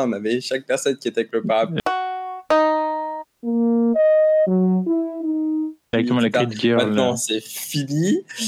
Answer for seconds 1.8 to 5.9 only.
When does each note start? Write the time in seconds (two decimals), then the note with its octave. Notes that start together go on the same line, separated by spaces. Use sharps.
1.86 F#4
2.50 D#4
3.44 A#3
3.95 D#5
4.47 F#3
4.86 E4
5.24 D#4